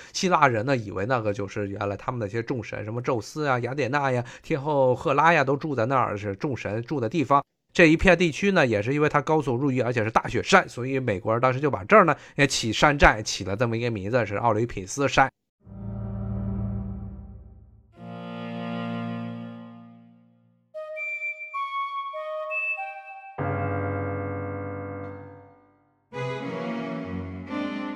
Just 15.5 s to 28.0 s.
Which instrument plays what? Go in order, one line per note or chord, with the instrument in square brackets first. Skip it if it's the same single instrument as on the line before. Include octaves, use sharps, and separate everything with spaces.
[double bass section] A1 D2 G#2 G3
[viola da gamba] A#2 F3
[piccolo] D#5
D7
C#6
D#5
E7
G5
[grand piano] G1 C#3
[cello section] C3 G#4 B4
E3 F#3 A#3 C#4
F#2
G#3 C4 D4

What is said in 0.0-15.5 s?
希腊人呢，以为那个就是原来他们那些众神，什么宙斯啊、雅典娜呀、天后赫拉呀，都住在那儿，是众神住的地方。这一片地区呢，也是因为它高耸入云，而且是大雪山，所以美国人当时就把这儿呢也起山寨，起了这么一个名字，是奥林匹斯山。